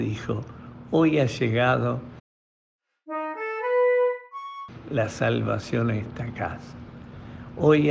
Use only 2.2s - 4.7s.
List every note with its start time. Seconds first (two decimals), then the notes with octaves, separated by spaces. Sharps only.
3.07 D#4
3.35 A4
3.61 B4
4.32 C#6